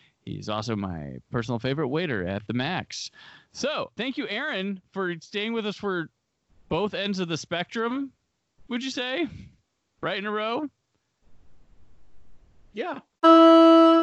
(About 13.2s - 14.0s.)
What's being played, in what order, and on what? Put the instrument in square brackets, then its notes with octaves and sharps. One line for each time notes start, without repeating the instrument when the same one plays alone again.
[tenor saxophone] E4